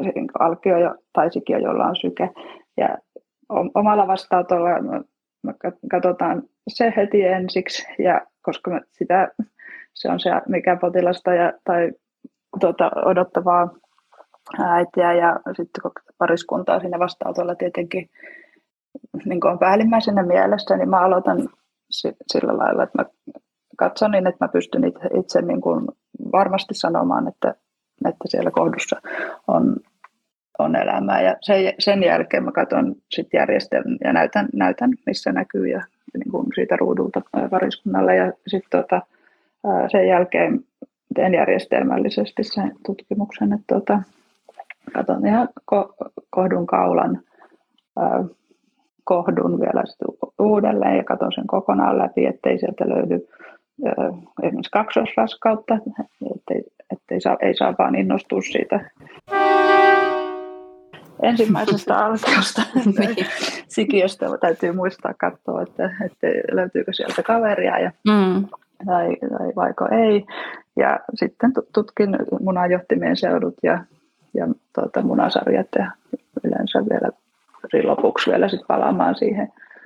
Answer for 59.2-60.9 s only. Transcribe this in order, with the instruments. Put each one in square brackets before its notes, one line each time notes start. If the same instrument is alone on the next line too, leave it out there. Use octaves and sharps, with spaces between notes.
[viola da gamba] D#4 F#4 [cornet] G4
[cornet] G4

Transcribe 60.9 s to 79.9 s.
ensimmäisestä alkeosta niin. sikiöstä. Täytyy muistaa katsoa, että, että löytyykö sieltä kaveria ja, mm. tai, tai vaiko ei. Ja sitten tutkin munanjohtimien seudut ja, ja tuota, munasarjat ja yleensä vielä lopuksi vielä sit palaamaan siihen–